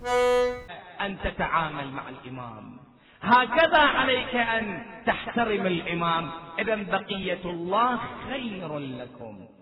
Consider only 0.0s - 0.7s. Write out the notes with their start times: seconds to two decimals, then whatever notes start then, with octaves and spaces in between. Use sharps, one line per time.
0.02 B3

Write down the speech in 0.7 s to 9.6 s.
أن تتعامل مع الإمام. هكذا عليك أن تحترم الإمام. إذا بقية الله خير لكم.